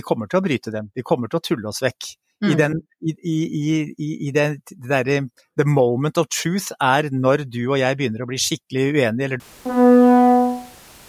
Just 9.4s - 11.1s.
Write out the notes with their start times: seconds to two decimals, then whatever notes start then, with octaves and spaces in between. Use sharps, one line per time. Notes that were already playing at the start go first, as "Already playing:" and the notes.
9.66 B3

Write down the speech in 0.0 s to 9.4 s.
kommer til å bryte dem, vi kommer til å tulle oss vekk. Mm. I, den, i, i, i den, det derre The moment of truth er når du og jeg begynner å bli skikkelig uenige, eller